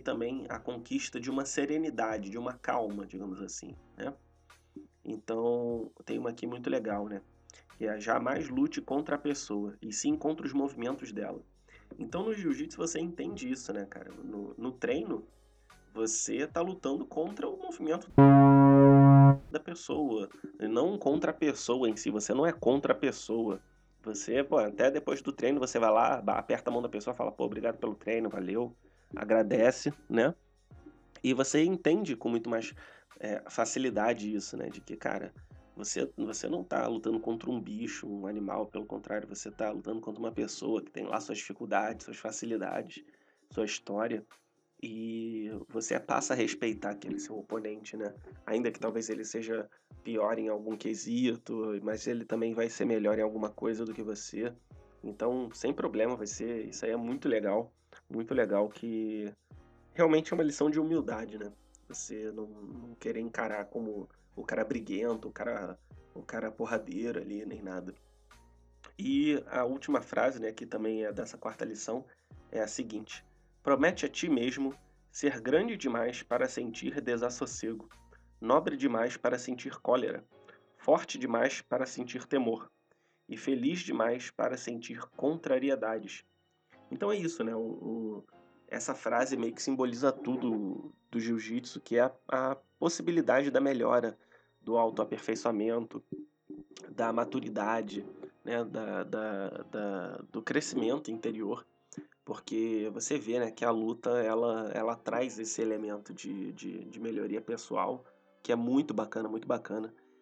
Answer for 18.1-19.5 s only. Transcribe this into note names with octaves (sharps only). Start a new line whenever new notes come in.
C#3